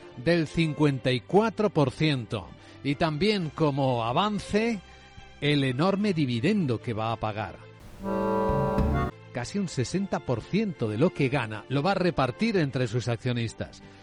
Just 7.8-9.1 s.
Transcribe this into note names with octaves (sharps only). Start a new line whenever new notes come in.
A2 G3
C#3
A1 D2
B3 F#4 F5